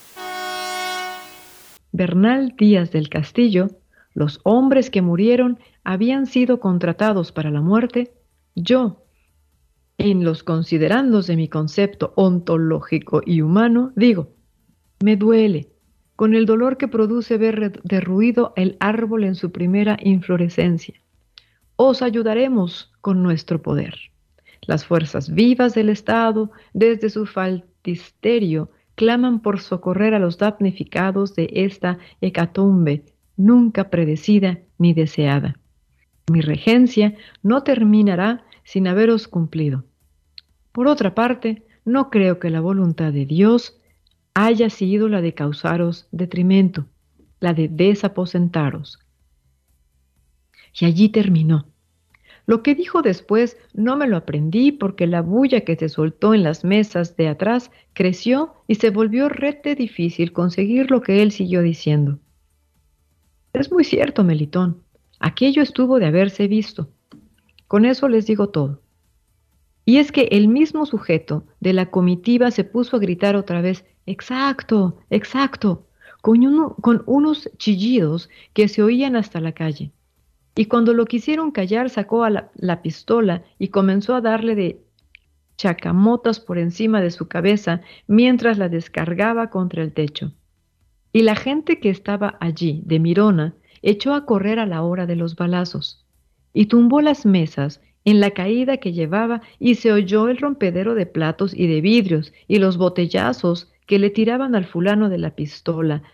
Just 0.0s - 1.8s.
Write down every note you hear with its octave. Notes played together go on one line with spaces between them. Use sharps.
G#3 D#4 F#4